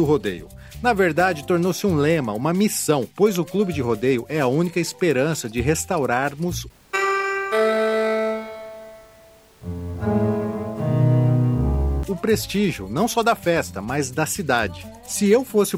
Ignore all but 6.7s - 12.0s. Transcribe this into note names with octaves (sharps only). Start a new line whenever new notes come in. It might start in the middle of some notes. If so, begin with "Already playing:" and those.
G4
A3
F2
A2 G#3
B2 D#3
C#2